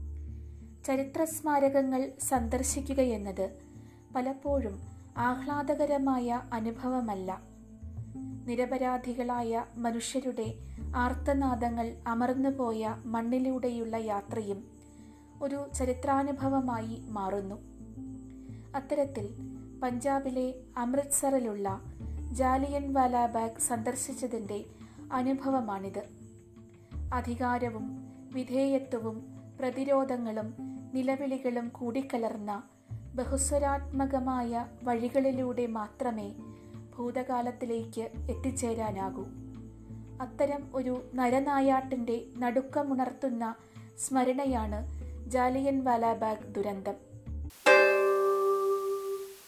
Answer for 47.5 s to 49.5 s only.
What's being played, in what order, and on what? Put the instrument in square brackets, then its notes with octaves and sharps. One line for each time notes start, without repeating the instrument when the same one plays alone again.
[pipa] G#3 C5 D5 [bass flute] G4